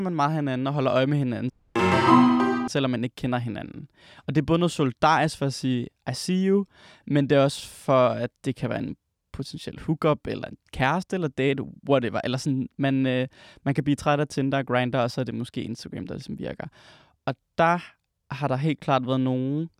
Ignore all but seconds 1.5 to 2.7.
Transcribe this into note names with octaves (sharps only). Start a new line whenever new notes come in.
F#2 A#2
A2 C3
B3 E4 B5 C6 D#6
G4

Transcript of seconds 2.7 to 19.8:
selvom man ikke kender hinanden. Og det er både noget solidarisk for at sige, I see you, men det er også for, at det kan være en potentiel hookup, eller en kæreste, eller date, whatever. Eller sådan, man, øh, man kan blive træt af Tinder og Grindr, og så er det måske Instagram, der ligesom virker. Og der har der helt klart været nogen,